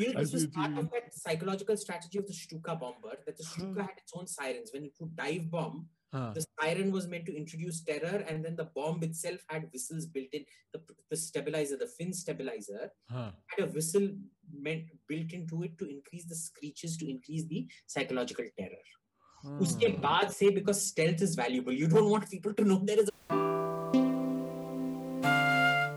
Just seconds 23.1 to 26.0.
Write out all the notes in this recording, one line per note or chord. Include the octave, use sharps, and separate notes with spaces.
E3 D4 G4
C4
D3 F5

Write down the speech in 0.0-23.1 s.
You know, this was part of that psychological strategy of the Stuka bomber that the Stuka had its own sirens. When you put dive bomb, Huh. The siren was meant to introduce terror, and then the bomb itself had whistles built in. The, the stabilizer, the fin stabilizer, huh. had a whistle meant built into it to increase the screeches, to increase the psychological terror. Hmm. उसके बाद से because stealth is valuable you don't want people to know there is